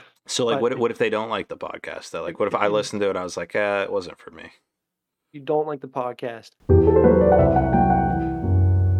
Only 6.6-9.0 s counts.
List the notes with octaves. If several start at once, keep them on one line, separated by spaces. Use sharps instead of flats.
E2 G4
A4
C5
F#3 B4
D5
F#5
C2 E5
F#5
F#3 G5
F#5
E3
F#2